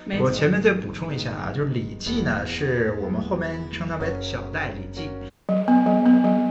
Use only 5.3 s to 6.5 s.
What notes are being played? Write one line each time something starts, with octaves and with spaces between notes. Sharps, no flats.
F#3
B3
F#3
B3
F#3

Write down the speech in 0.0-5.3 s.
我前面再补充一下啊，就是《礼记》呢，是我们后面称它为小代《礼记》，